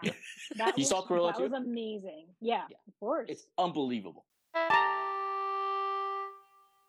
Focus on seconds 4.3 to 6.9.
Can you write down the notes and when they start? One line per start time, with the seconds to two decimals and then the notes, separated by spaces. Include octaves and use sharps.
4.55 E4
4.70 G4 A5 A#5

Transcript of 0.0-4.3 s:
Yeah. That You was, saw Cruella That too? was amazing. Yeah, Yeah. of course. it's unbelievable.